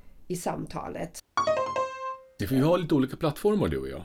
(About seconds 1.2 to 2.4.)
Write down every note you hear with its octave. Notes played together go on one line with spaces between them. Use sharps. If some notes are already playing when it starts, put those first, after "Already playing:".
C#6
D#5
C5
C6
C5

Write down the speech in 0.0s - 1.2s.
i samtalet.